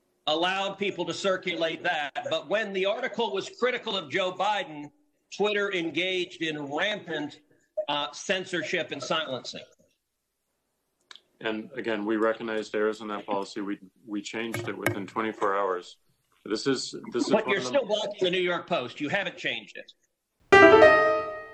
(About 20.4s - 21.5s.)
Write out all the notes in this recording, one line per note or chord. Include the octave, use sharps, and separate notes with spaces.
G4
E4
A4
D#5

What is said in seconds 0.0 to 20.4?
allowed people to circulate that. But when the article was critical of Joe Biden, Twitter engaged in rampant uh, censorship and silencing. And again, we recognized errors in that policy. We we changed it within 24 hours. This is this is. But you're still blocking the New York Post. You haven't changed it.